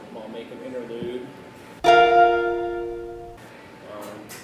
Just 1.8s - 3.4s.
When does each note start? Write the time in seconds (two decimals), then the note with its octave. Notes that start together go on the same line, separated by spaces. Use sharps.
1.84 F4 A#4 F5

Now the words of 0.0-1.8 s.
while making an interlude.